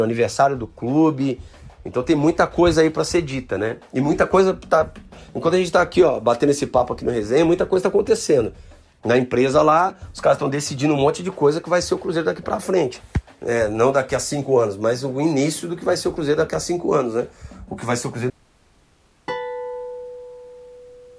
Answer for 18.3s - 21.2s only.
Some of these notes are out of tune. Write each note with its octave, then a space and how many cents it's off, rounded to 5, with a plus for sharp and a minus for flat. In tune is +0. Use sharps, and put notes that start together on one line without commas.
B4 +0 A5 +0